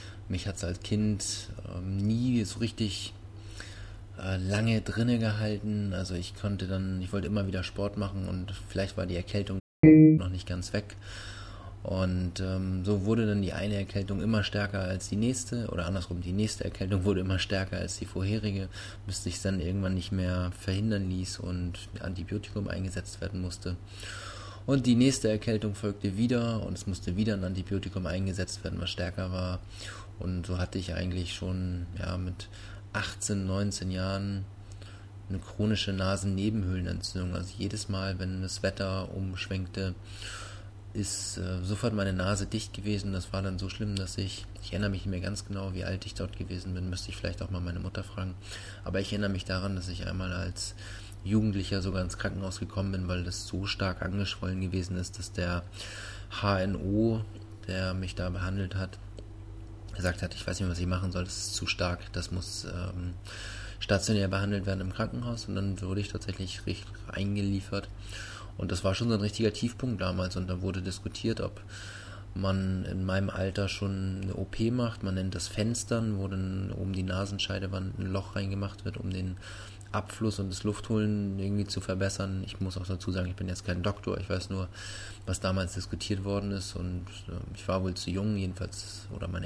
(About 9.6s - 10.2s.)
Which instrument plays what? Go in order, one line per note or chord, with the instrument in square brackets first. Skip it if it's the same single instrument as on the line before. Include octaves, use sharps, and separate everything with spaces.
[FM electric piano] D#3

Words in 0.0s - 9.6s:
Mich hat es als Kind ähm, nie so richtig äh, lange drinne gehalten. Also ich konnte dann, ich wollte immer wieder Sport machen und vielleicht war die Erkältung